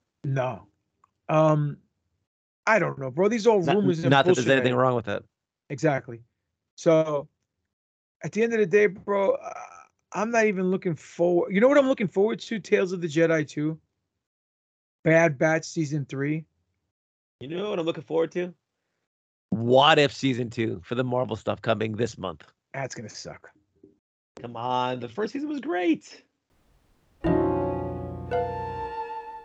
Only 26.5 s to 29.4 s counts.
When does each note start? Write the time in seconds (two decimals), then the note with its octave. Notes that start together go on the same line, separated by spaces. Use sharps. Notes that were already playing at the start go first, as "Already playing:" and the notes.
27.24 B1 F2 D3 F3 C#4 E4 F#4 D#5
28.31 A#4 B4 F5 A5